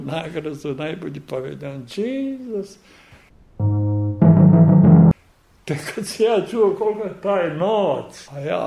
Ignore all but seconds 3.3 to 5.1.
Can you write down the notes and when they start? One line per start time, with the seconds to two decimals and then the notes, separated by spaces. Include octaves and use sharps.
3.60 G#2
4.21 G#2 E3 G#3
4.36 D#3 F#3
4.53 E3
4.67 D#3 F#3
4.83 F#2 C#3 E3 G#3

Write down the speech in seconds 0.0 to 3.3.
nagradu najbolji paviljon. Jesus!